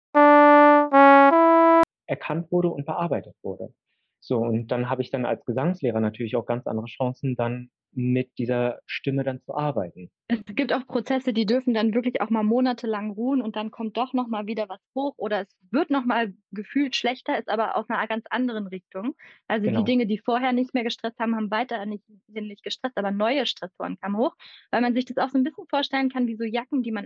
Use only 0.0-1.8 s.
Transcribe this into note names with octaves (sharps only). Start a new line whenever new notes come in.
D4
C#4
E4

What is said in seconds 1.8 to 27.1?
erkannt wurde und bearbeitet wurde. So, und dann habe ich dann als Gesangslehrer natürlich auch ganz andere Chancen, dann mit dieser Stimme dann zu arbeiten. Es gibt auch Prozesse, die dürfen dann wirklich auch mal monatelang ruhen und dann kommt doch noch mal wieder was hoch oder es wird noch mal gefühlt schlechter, ist aber aus einer ganz anderen Richtung. Also genau. die Dinge, die vorher nicht mehr gestresst haben, haben weiter nicht, sind nicht gestresst, aber neue Stressoren kamen hoch, weil man sich das auch so ein bisschen vorstellen kann wie so Jacken, die man